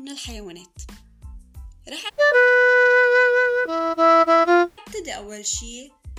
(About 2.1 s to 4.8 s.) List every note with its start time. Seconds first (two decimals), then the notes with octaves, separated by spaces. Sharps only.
2.18 D5
2.33 B4
3.67 E4
3.97 E4
4.26 E4
4.46 F4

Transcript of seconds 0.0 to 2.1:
من الحيوانات. رح